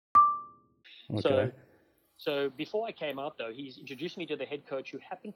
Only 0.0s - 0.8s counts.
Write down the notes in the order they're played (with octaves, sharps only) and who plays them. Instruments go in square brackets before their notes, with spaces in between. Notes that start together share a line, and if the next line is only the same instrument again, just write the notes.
[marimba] D6